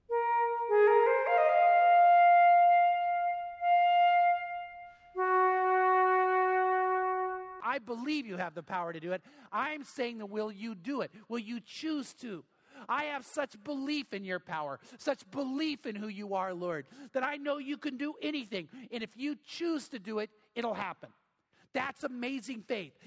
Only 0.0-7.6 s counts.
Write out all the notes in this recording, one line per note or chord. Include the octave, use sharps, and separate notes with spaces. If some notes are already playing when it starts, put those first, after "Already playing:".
A#4
G#4
A#4
C5
F5
D#5
F5
F5
F#4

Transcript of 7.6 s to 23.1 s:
I believe you have the power to do it. I'm saying, the, will you do it? Will you choose to? I have such belief in your power, such belief in who you are, Lord, that I know you can do anything. And if you choose to do it, it'll happen. That's amazing faith.